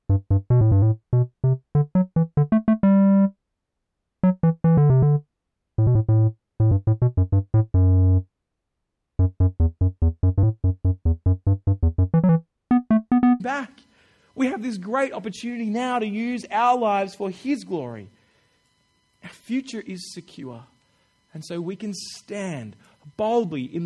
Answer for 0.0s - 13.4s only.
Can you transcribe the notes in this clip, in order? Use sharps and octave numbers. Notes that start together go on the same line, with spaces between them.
G2
G2
B2
A2
G2
A2
B2
C3
D3
F#3
E3
D3
A3
A3
G3
F#3
E3
E3
D3
C3
D3
A2
B2
A2
A2
A2
G2
A2
B2
F#2
G2
A2
F#2
F#2
F#2
E2
F#2
E2
F#2
G2
A2
F#2
F#2
E2
F#2
G2
G2
E2
F#2
E3
F#3
E3
B3
A3
B3
B3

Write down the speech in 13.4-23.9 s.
back. We have this great opportunity now to use our lives for His glory. Our future is secure. And so we can stand boldly in